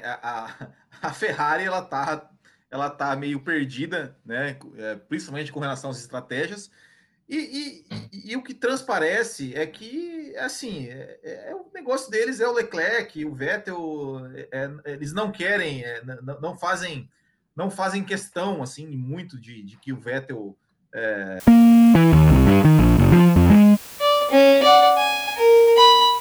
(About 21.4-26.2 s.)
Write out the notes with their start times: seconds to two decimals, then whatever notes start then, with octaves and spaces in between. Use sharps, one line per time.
21.48 A#3
21.95 E3
22.13 D#2
22.31 C2
22.47 G2
22.65 D#3
22.79 A#1
22.98 F#1
23.12 F3
23.36 F2
23.50 G#3
24.00 D5
24.31 C#4
24.63 D5 F#5
24.98 G#5
25.36 A#4
25.77 B5